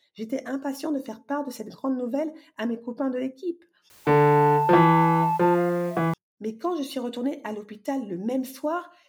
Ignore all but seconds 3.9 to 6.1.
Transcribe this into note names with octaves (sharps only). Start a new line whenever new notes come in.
D3 A5
F3
E3
F3 A5
F5
F5
E5
E3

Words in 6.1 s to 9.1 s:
Mais quand je suis retournée à l'hôpital le même soir,